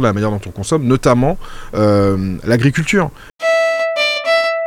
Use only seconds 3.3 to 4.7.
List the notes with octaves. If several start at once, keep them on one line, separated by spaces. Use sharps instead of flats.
E5
D5
E5